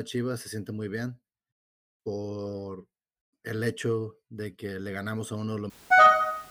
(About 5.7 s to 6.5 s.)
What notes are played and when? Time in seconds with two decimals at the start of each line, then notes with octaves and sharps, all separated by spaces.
5.91 F#5
5.99 D#5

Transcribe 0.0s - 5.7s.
Chivas se siente muy bien por el hecho de que le ganamos a uno de los